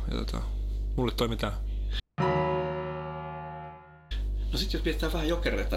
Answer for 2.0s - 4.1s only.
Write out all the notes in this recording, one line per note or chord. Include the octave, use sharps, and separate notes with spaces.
D#2 F#3 B5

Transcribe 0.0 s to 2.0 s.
ja tota, mulle toimi tää.